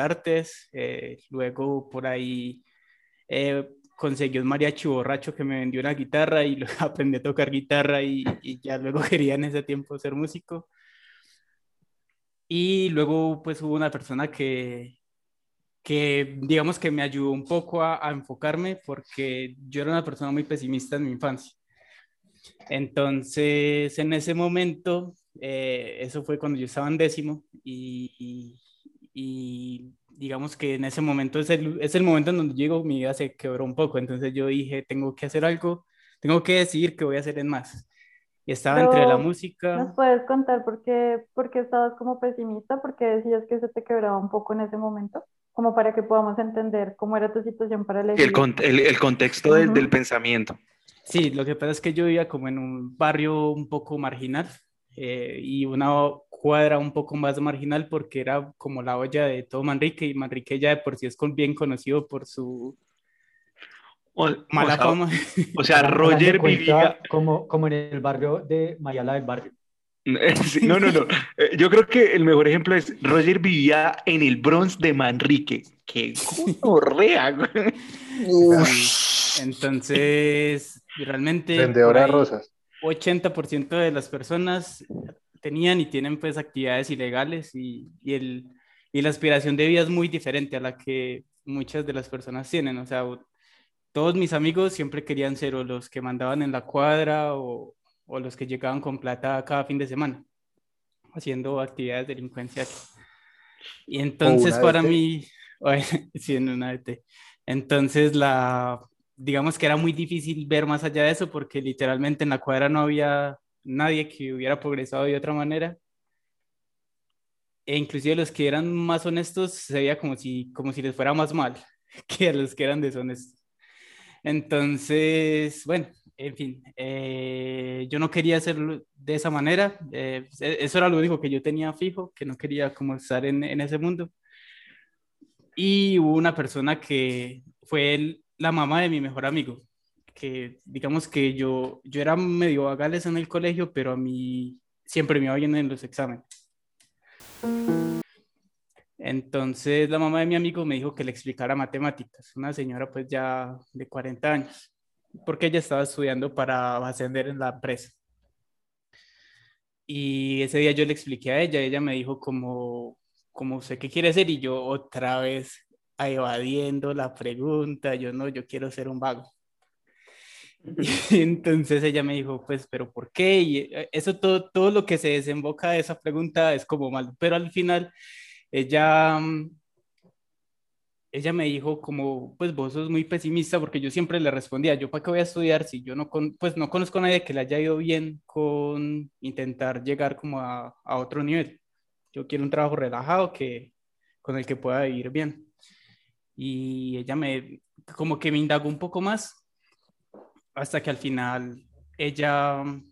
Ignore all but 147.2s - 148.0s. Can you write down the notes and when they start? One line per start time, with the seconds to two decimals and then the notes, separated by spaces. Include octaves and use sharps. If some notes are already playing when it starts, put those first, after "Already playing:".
147.43 A#3
147.68 E3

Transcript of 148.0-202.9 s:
Entonces la mamá de mi amigo me dijo que le explicara matemáticas, una señora pues ya de 40 años, porque ella estaba estudiando para ascender en la empresa. Y ese día yo le expliqué a ella, ella me dijo como, como sé qué quiere ser y yo otra vez evadiendo la pregunta, yo no, yo quiero ser un vago. Y entonces ella me dijo, pues, pero ¿por qué? Y eh, eso todo, todo lo que se desemboca de esa pregunta es como malo, pero al final ella, mm, ella me dijo como, pues vos sos muy pesimista porque yo siempre le respondía, yo para qué voy a estudiar si yo no, con, pues no conozco a nadie que le haya ido bien con intentar llegar como a, a otro nivel. Yo quiero un trabajo relajado que, con el que pueda vivir bien. Y ella me, como que me indagó un poco más hasta que al final ella,